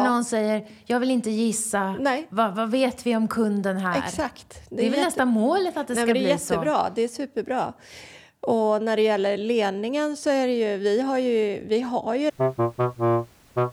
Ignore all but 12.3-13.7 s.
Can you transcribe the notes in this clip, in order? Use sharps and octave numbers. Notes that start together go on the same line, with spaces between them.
C3
A#2
B2
A#2
B2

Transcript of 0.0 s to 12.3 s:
när någon säger, jag vill inte gissa, Nej. Vad, vad vet vi om kunden här? Exakt. Det är, det är väl jätte... nästan målet att det Nej, ska bli så? Det är jättebra, det är superbra. Och när det gäller ledningen så är det ju, vi har ju, vi har ju